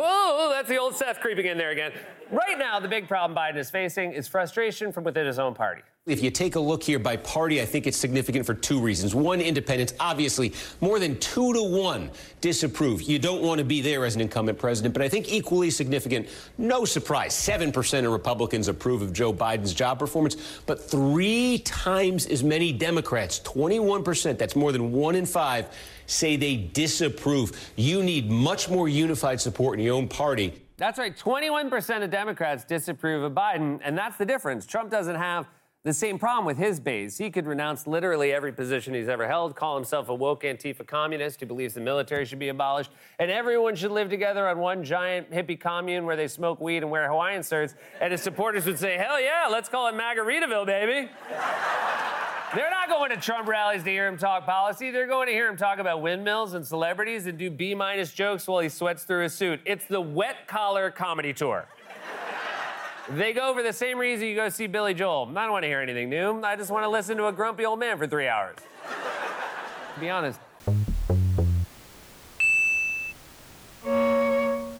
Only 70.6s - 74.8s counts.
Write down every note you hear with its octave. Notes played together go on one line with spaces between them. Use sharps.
G#2
D#1
F#2
F2
E7
A#3 C#5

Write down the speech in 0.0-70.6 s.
Oh, that's the old Seth creeping in there again. Right now, the big problem Biden is facing is frustration from within his own party. If you take a look here by party, I think it's significant for two reasons. One, independents, obviously, more than two to one disapprove. You don't want to be there as an incumbent president, but I think equally significant, no surprise, 7% of Republicans approve of Joe Biden's job performance, but three times as many Democrats, 21%, that's more than one in five, say they disapprove. You need much more unified support in your own party. That's right, 21% of Democrats disapprove of Biden, and that's the difference. Trump doesn't have the same problem with his base. He could renounce literally every position he's ever held, call himself a woke Antifa communist who believes the military should be abolished, and everyone should live together on one giant hippie commune where they smoke weed and wear Hawaiian shirts. And his supporters would say, hell yeah, let's call it Margaritaville, baby. They're not going to Trump rallies to hear him talk policy. They're going to hear him talk about windmills and celebrities and do B minus jokes while he sweats through his suit. It's the wet collar comedy tour. They go for the same reason you go see Billy Joel. I don't want to hear anything new. I just want to listen to a grumpy old man for three hours. to be honest,